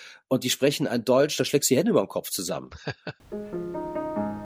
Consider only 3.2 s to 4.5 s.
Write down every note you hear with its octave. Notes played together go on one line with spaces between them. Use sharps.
G#3
F3
D#4
D#4
G#2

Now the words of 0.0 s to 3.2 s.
Und die sprechen ein Deutsch, da schlägst du die Hände über dem Kopf zusammen.